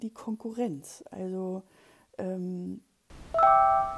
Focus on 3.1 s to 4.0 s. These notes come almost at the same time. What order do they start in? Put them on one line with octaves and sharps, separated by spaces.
E5 E6 G5 D6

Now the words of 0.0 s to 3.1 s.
die Konkurrenz. Also ähm,